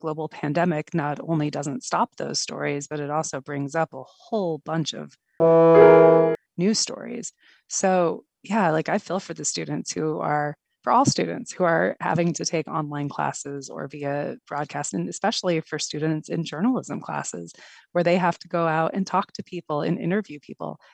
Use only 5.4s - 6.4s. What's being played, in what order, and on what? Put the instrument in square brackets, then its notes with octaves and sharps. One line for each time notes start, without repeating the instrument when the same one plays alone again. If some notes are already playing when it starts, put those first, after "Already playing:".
Already playing: [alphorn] E3
[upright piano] G#4
A#4